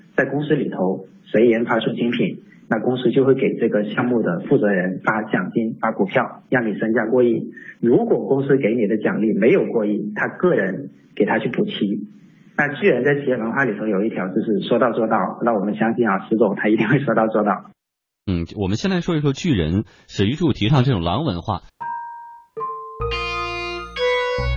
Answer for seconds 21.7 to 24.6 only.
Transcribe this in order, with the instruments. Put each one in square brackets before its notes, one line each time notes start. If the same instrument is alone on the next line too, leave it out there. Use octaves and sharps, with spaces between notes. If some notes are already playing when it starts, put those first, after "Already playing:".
[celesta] A#5 B5 G6
A4 C6
[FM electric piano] A#1 D#6 [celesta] A#4
[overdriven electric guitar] F4
[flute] B4 [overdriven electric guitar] C#5 [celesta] G6
[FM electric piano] B1